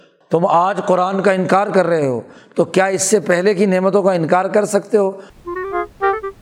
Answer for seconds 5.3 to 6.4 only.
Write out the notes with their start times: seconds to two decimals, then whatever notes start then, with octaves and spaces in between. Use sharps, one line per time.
5.46 F4
5.55 F#4
5.64 G4
5.73 F4 G#4
6.02 G4 A#4
6.13 A4
6.23 G4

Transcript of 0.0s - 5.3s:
تم آج قرآن کا انکار کر رہے ہو، تو کیا اس سے پہلے کی نعمتوں کا انکار کر سکتے ہو؟